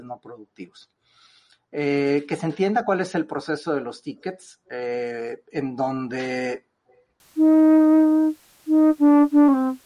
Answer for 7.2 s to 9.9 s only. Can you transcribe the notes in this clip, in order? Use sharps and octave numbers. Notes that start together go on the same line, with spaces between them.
D#4
D#4
D4
D4
C#4
C4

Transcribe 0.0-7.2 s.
no productivos. Eh, que se entienda cuál es el proceso de los tickets, eh, en donde